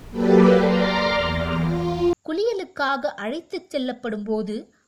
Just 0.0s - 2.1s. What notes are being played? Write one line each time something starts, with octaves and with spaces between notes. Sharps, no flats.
F#3 A#3 G4 A4 B4 D5
D5 A#5 C6 D6 F6
E2
F4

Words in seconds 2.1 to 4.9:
குளியலுக்காக அழைத்துச் செல்லப்படும் போது